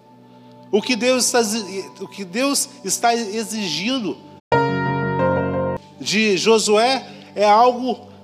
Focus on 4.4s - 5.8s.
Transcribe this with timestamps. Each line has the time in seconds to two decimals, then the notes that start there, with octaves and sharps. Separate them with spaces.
4.52 C#3 A#4
4.68 F#2
4.86 C#3
5.02 F#2
5.19 F#1 C5
5.36 C#3 A#4
5.54 C5